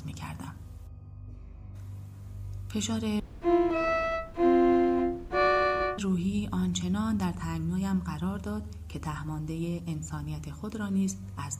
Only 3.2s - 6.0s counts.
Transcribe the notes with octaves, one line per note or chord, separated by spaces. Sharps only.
E4 F4
E5
C4 F4
F#4 D5